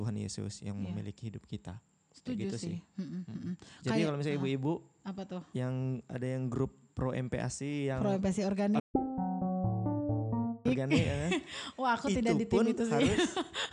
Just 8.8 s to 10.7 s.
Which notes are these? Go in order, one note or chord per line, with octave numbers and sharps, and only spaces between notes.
C4
F#3
F#3
A2
D4
A2
A#3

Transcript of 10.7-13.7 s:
organik, eh, Wah, aku itu tidak di tim pun itu sih. harus